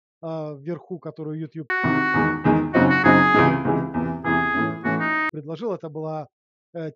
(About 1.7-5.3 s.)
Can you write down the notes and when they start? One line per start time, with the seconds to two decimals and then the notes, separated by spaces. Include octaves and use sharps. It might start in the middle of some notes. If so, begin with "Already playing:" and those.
Already playing: F#4
1.83 C2 C3 D#3
2.14 E2 D#3 G#3
2.44 E2 D#3 G#3
2.73 F#2 C#3 F#3 C4 D#4 F#4
2.89 F#4
3.03 F#2 C#3 F#3 C4 D#4 G#4
3.34 C#2 C3 E3 G#3
3.65 C#2 C3 E3 G#3
3.94 E2 C3 E3
4.24 E2 C3 E3 G#4
4.54 A2 E3 A3 C#4
4.84 A2 E3 A3 C#4 F#4
5.00 D#4